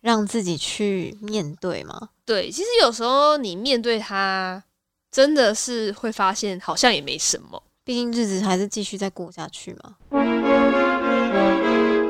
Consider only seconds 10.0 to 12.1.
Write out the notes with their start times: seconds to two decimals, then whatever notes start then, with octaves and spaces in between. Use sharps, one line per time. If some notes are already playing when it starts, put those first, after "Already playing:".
10.13 A#3 C#4 E4 A#4
10.43 A#3 C#4 F4 G#4 C#5
10.73 C4 F4 G#4
11.02 A#3 C#4 F4 C5
11.32 G3 C#4 E4 G4 C#5
11.61 A#3 E4 G#4 C5